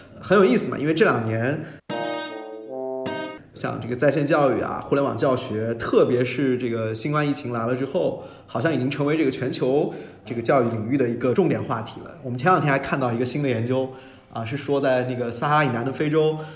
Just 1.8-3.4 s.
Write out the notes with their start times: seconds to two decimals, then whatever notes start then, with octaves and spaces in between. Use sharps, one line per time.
1.90 A#2 D#4
2.30 A2
2.69 C3
3.07 D#4